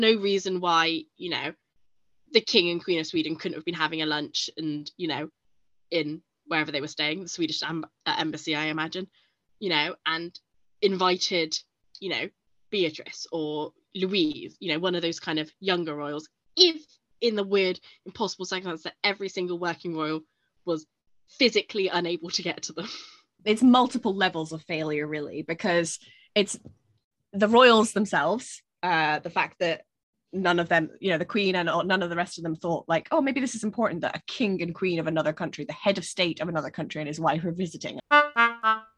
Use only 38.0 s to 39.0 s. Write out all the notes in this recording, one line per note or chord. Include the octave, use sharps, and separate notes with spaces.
D4
A#3
A3